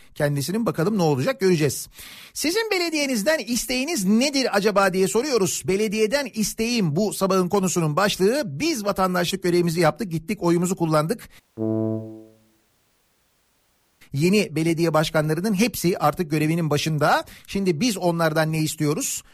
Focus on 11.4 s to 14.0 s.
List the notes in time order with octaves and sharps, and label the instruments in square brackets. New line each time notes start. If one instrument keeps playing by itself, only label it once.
[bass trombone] A2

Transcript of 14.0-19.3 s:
Yeni belediye başkanlarının hepsi artık görevinin başında. Şimdi biz onlardan ne istiyoruz?